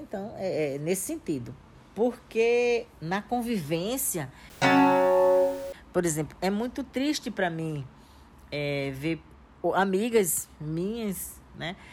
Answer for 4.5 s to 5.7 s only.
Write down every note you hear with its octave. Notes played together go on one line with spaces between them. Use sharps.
F#3 C#4 A5